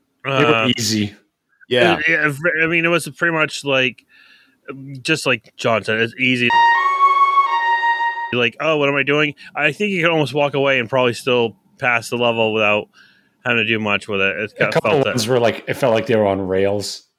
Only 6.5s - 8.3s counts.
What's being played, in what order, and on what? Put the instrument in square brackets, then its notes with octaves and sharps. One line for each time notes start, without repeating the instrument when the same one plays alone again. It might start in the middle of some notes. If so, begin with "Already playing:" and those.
Already playing: [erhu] A#5
C#6
A#5